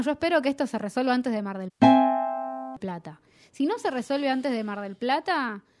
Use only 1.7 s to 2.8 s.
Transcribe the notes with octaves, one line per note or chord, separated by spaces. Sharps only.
C4 E5 G#5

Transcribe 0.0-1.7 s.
yo espero que esto se resuelva antes de Mar del